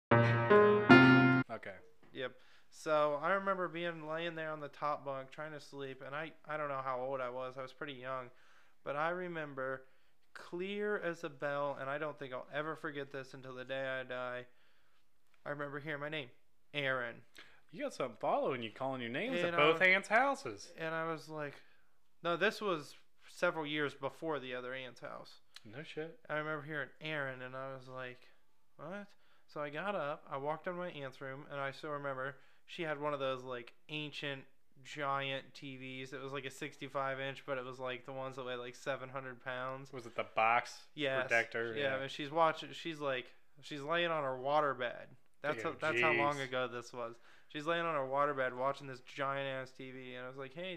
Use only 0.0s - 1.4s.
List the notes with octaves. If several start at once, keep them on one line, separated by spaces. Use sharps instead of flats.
A#2
G#3
C3 F4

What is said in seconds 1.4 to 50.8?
Okay. Yep. So I remember being laying there on the top bunk trying to sleep, and I I don't know how old I was. I was pretty young, but I remember clear as a bell, and I don't think I'll ever forget this until the day I die. I remember hearing my name, Aaron, You got something following you calling your names And, at both aunts' houses. and I was like, no, this was several years before the other aunt's house. No shit. I remember hearing Aaron, and I was like, what? So I got up, I walked in my aunt's room, and I still remember she had one of those like ancient giant TVs. It was like a 65 inch, but it was like the ones that weigh like 700 pounds. Was it the box Yes. protector? Yeah, and she's watching. She's like, she's laying on her waterbed. That's how, that's how long ago this was. She's laying on her waterbed watching this giant ass TV, and I was like, "Hey,